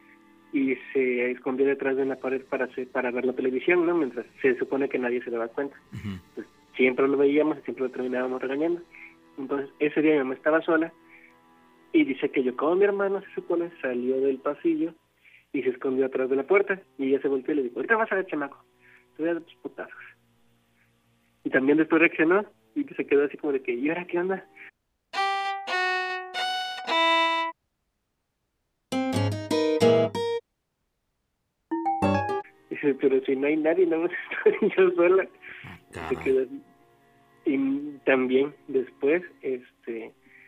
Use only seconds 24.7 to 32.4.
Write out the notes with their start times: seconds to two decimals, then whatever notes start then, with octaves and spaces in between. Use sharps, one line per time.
25.13 G4
25.67 F#4
26.34 F#5
26.87 E4
28.92 C4
29.13 G#2 F3 C#4
29.32 D#4
29.51 D#4 A#4 B4
29.80 A#2 E3 G#3 A#3 E4 F5
30.15 A#4
31.71 E4
31.86 G5
32.02 G2 G4 B4 C#5 D5 A5
32.15 G#5
32.29 G4